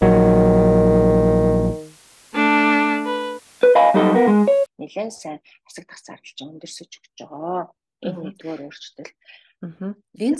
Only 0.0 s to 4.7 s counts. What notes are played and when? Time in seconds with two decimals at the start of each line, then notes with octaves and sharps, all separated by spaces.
0.02 A#1 D#3 F#3
2.35 A3 D4
3.06 B4
3.63 B4
3.75 D#5 F5 G#5 B5
3.94 F#3 G3 D#4 G4 A4 D#5
4.14 B3 A#4
4.27 G#3
4.48 C#5